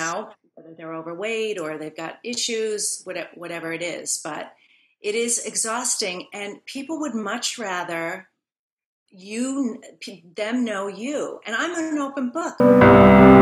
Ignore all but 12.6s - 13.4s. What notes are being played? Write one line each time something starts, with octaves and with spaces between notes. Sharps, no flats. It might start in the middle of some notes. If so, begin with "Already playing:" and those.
Already playing: C3 G3 B3
C2
C3